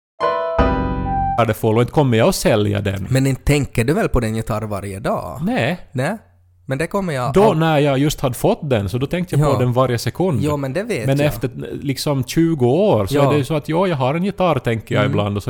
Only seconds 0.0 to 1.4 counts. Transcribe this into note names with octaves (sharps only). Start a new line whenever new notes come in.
B4 D5 E5 C6
F#1 B1 F2 G3 C4 B4 D#6
G5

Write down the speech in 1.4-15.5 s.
värdefull och inte kommer jag att sälja den. Men inte tänker du väl på din gitarr varje dag? Nej. Nej? Men det kommer jag... Då när jag just hade fått den så då tänkte jag Ja. på den varje sekund. Jo, men det vet men jag. efter liksom 20 år så Ja. är det ju så att ja, jag har en gitarr tänker jag ibland och så